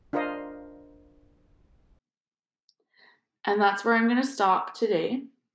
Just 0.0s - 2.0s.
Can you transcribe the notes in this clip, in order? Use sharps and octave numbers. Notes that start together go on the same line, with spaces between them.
D4 F4 A#4 C5 D#5 F5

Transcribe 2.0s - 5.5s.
And that's where I'm going to stop today